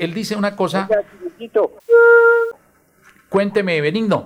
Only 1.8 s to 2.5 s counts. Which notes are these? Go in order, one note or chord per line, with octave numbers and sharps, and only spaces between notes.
A#4